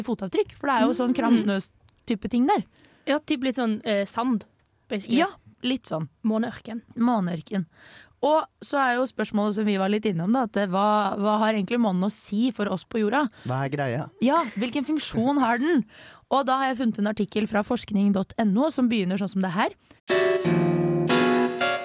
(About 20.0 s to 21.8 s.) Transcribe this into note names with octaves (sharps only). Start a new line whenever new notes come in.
E4 F#4 G4 D5 E5
D#2 F3
B3 F#4 G#4 A4 B4 F5
C#5 D5 F5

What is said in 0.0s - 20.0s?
fotavtrykk. For det er jo sånn kram snø-type ting der. Ja, typ litt sånn eh, sand, basically. Ja, litt sånn. Måneørken. Måneørken. Og så er jo spørsmålet som vi var litt innom, da, at hva, hva har egentlig månen å si for oss på jorda? Hva er greia? Ja, hvilken funksjon har den? Og da har jeg funnet en artikkel fra forskning.no som begynner sånn som det her.